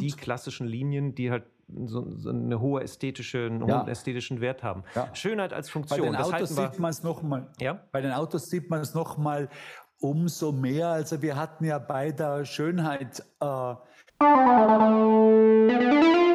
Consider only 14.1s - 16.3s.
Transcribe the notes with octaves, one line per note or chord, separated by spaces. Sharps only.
D4
C4
B3
A3
A3
A3
B3
B3
D4
E4
F4